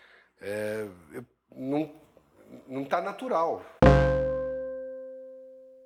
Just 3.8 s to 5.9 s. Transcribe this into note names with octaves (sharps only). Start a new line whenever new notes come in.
B1 C#3 C5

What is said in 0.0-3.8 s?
é, não não está natural.